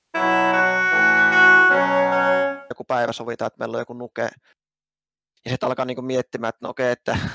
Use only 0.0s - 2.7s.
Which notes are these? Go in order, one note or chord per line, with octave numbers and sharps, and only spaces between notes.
B2 F#3 E4
F#4
A2 E3
F#4
B2 F#3 C#4
C#4